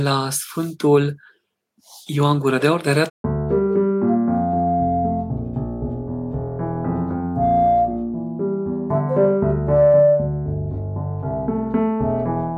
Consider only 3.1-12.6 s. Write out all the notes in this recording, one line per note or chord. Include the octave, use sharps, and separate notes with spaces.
D2
G3 A#4
A4
G3
A#2
F5
F2 F5
F2
F1
A3
A#1
A#1
E1
E2
E1
E3
F2
F2
A#1 F5
D4
A#2
E3
G3
E2
D3 E5
C5
G3 D5
D2 E5
D3 D5
D3
D2
G1
G1
D3
C2 E5
A3
A3
E1 E5
E3